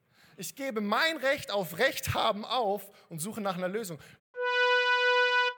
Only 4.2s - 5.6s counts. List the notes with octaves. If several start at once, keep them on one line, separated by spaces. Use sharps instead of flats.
B4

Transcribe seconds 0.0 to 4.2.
Ich gebe mein Recht auf Recht haben auf und suche nach einer Lösung.